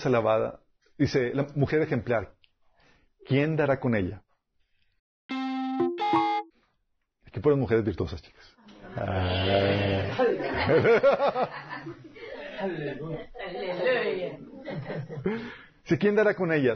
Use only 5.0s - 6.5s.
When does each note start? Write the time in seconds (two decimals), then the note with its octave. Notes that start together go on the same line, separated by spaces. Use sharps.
5.31 C4
5.80 F4
5.99 A4 G#5
6.13 E4 A#5 C#6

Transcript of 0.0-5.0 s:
es alabada, dice, la mujer ejemplar. ¿Quién dará con ella?